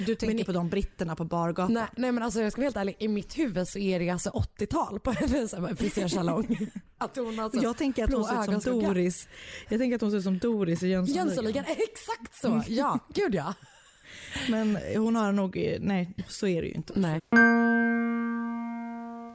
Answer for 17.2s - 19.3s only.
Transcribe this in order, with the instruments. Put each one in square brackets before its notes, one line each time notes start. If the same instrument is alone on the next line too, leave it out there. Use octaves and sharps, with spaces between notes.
[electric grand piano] A#3 G6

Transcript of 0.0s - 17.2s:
Du tänker Men på de britterna på bargatan. Nej, nej men alltså jag ska vara helt ärlig, i mitt huvud så är det alltså 80-tal på hennes frisersalong. att hon alltså jag tänker att hon ser ut som. Doris. Jag tänker att hon ser ut som Doris i Jönssonligan. Jönssonligan, exakt så. Ja, gud ja. Men hon har nog, nej så är det ju inte på Nej.